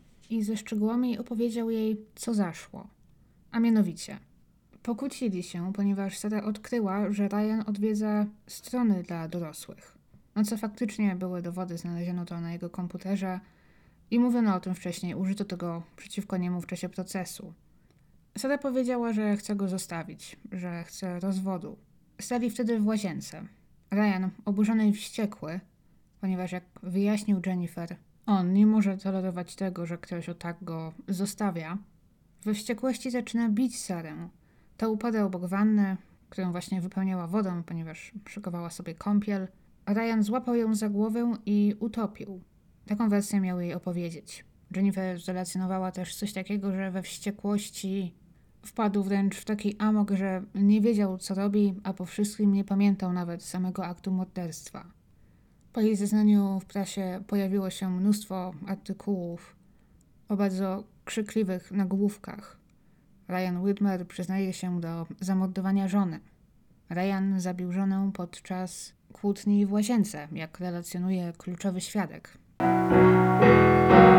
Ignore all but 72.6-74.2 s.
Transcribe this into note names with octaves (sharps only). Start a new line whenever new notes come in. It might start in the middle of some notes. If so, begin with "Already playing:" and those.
Already playing: B2 F#3 B3 E4
B1 B2 F#3
E2 B2 G#3
C#2 B2 F#3 A#3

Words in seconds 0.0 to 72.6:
i ze szczegółami opowiedział jej, co zaszło. A mianowicie, pokłócili się, ponieważ Sara odkryła, że Ryan odwiedza strony dla dorosłych. No co faktycznie były dowody, znaleziono to na jego komputerze i mówiono o tym wcześniej, użyto tego przeciwko niemu w czasie procesu. Sara powiedziała, że chce go zostawić, że chce rozwodu. Stali wtedy w łazience. Ryan, oburzony i wściekły, ponieważ jak wyjaśnił Jennifer, on nie może tolerować tego, że ktoś o tak go zostawia. We wściekłości zaczyna bić Sarę. Ta upada obok wanny, którą właśnie wypełniała wodą, ponieważ szykowała sobie kąpiel. Ryan złapał ją za głowę i utopił. Taką wersję miał jej opowiedzieć. Jennifer zrelacjonowała też coś takiego, że we wściekłości wpadł wręcz w taki amok, że nie wiedział co robi, a po wszystkim nie pamiętał nawet samego aktu morderstwa. Po jej zeznaniu w prasie pojawiło się mnóstwo artykułów o bardzo krzykliwych nagłówkach. Ryan Whitmer przyznaje się do zamordowania żony. Ryan zabił żonę podczas kłótni w łazience, jak relacjonuje kluczowy świadek.